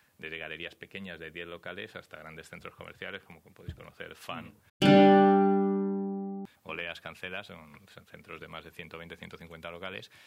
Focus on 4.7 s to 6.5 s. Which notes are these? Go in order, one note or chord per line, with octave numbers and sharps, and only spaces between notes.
G3 D4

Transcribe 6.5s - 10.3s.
Oleas, Cancelas, son, son centros de más de 120, 150 locales.